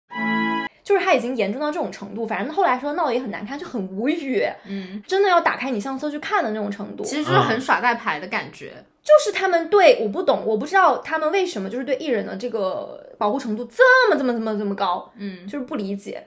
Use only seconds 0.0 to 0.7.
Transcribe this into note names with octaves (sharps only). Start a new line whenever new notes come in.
E3 A3 C#4 G#5 B5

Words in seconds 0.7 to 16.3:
就是他已经严重到这种程度，反正后来说闹得也很难看，就很无语，嗯，真的要打开你相册去看的那种程度。其实就是很耍大牌的感觉。就是他们对我不懂，我不知道他们为什么就是对艺人的这个保护程度这么这么这么这么高，嗯，就是不理解。